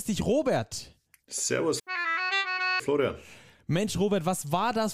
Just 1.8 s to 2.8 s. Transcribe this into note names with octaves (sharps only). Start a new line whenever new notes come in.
F#4
F4
E4
F#4
G4
F#4
F#4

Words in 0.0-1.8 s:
dich, Robert. Servus,